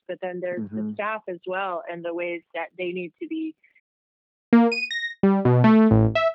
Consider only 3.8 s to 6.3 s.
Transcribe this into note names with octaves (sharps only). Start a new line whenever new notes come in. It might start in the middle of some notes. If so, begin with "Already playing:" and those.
A#3
D#7
A#6
G3
B2
A3
A1
E5